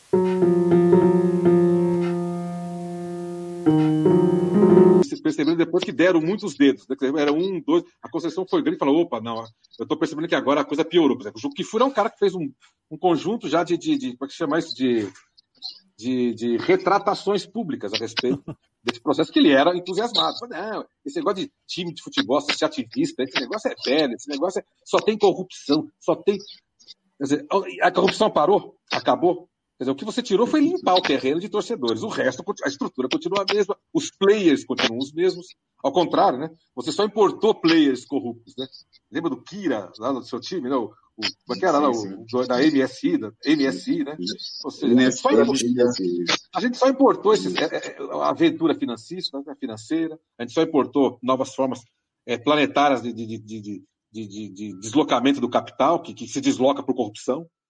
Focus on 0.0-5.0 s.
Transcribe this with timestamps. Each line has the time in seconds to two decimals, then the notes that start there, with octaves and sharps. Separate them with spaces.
0.13 F#3
0.42 F3
0.71 F3
0.92 F#3
1.02 F3
1.45 F3
3.66 D#3
4.05 F#3
4.10 F3
4.54 G#3
4.62 F#3
4.70 F3
4.77 F#3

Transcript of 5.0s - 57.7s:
perceberam depois que deram muitos dedos. Né? Era um, dois. A concessão foi grande e falou: opa, não, eu estou percebendo que agora a coisa piorou. Por exemplo, o Kifur é um cara que fez um, um conjunto já de, de, de. Como é que chama isso? De, de, de retratações públicas a respeito desse processo, que ele era entusiasmado. Falei, não, esse negócio de time de futebol associativista, esse negócio é velho, esse negócio é, só tem corrupção, só tem. Quer dizer, a corrupção parou? Acabou? Quer dizer, o que você tirou foi limpar o terreno de torcedores. O resto, a estrutura continua a mesma, os players continuam os mesmos. Ao contrário, né? Você só importou players corruptos, né? Lembra do Kira, lá do seu time, né? O, o, como é era lá? O, da MSI, da MSI, né? Ou seja, a, gente só importou, a gente só importou esses, é, é, a aventura financista, né? financeira, a gente só importou novas formas é, planetárias de, de, de, de deslocamento do capital, que, que se desloca por corrupção.